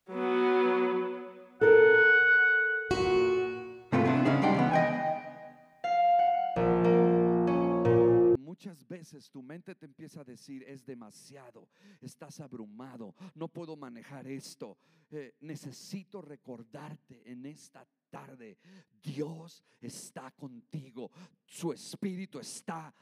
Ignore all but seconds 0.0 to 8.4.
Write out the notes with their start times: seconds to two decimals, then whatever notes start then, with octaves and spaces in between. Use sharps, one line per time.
0.10 F#3 B3
1.61 A4 A#4 F#5
2.91 A#2 F#4
3.92 G#2 C3 A3 F4 B4
4.05 B3 C4 D4 E4
4.25 C#3 C#4 D#4 G#4
4.42 G3 G#3 D4 D5 F#5 G5
4.54 C#2 E3 B3
4.71 D#5 G5 G#5
5.84 F5
6.19 F#5
6.56 A#1
6.84 A#3
7.47 C#4
7.85 A#2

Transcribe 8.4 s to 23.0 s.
muchas veces tu mente te empieza a decir es demasiado, estás abrumado, no puedo manejar esto, eh, necesito recordarte en esta tarde, Dios está contigo, su espíritu está